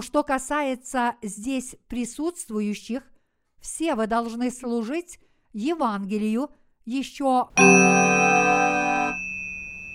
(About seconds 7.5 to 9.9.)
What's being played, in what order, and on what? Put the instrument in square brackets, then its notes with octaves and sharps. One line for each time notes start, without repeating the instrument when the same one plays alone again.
[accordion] D3 B3 G5 [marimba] F#3 C4 G4 [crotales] D#7 E7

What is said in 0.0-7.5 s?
что касается здесь присутствующих, все вы должны служить Евангелию еще